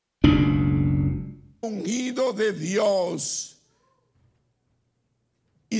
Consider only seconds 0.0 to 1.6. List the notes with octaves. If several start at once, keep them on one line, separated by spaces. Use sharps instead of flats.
F#1 C#2 B2 D4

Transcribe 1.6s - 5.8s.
ungido de Dios. Y